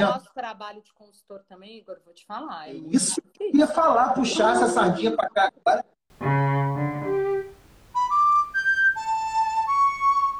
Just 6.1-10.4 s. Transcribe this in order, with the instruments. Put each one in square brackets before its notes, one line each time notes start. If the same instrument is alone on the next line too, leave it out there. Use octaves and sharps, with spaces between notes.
[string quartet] C#3
D3
G4
[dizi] B5
D6
G6
A5
C#6